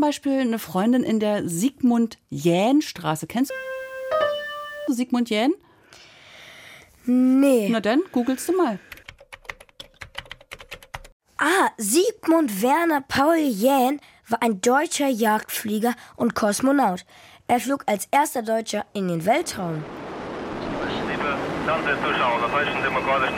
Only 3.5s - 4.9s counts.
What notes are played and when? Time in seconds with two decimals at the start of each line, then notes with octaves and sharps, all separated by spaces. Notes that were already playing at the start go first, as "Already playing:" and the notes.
Already playing: C5
4.11 D#5
4.21 D5